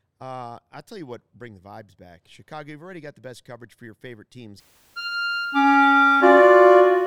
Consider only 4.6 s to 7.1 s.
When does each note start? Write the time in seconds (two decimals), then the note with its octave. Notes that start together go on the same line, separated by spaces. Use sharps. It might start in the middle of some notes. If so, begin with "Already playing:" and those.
4.97 F6
5.55 C#4 D6
6.22 F4 F#4 D5